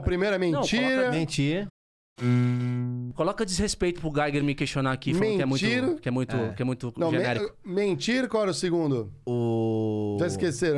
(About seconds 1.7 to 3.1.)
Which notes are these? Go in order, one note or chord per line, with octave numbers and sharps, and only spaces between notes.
B2